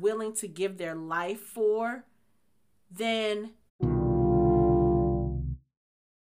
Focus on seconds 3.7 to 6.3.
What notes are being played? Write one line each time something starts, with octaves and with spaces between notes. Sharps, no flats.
C2 B2 D3 D#3 G3 F4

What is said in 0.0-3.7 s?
willing to give their life for, then